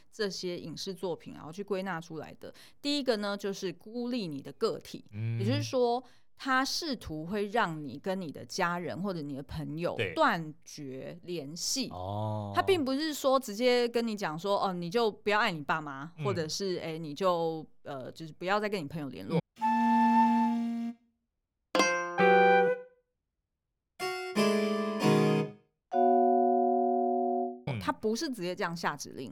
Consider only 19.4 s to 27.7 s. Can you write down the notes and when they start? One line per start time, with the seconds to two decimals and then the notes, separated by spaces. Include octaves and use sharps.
19.62 A#3 A5
21.75 F3 C5
22.19 F#3 G4 B4 G5
24.00 F#4 F5
24.36 G#3 A3 D4 E4 G4
25.00 B2 D#3 G#3 B3 C#4 D#4
25.92 B3 F#4 C#5 F5 F#5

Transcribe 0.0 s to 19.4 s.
这些影视作品，然后去归纳出来的。第一个呢，就是孤立你的个体，嗯、也就是说。他试图会让你跟你的家人或者你的朋友断绝联系。哦，他并不是说直接跟你讲说，哦，你就不要爱你爸妈，嗯、或者是哎，你就呃，就是不要再跟你朋友联络。